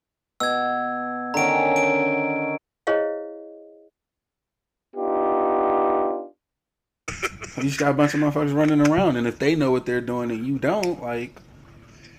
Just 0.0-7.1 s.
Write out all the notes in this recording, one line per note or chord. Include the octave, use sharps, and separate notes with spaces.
B2 E6 G#6
D3 D#3 C#4 A#5 D7
D7
E4 G#4 C5 C#5 D#5 F5
B3 D4 D#4 F4 G4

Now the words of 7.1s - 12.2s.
you just got a bunch of motherfuckers running around, and if they know what they're doing and you don't, like,